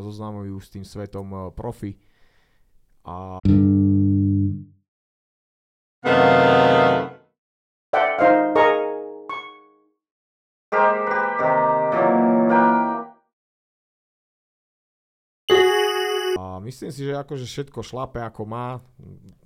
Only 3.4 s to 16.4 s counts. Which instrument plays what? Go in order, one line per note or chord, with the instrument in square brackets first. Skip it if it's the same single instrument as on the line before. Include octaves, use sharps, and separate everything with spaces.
[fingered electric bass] G2 D3
[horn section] F#2 C3 D#3 A3 B3 F5
[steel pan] A4 D5 E5 F#5 G5
D#4 C5 D#5 F5
G#4 A#4 D#5 A#5 C#6
C#6
[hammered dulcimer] G#3 G4 A#4 C5
G4 B4
C3 D#3
A#2 E3 F#3
A#3 B4 G5
[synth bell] F#4 G#4 F#7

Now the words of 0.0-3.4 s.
zoznamujú s tým svetom uh, profi. A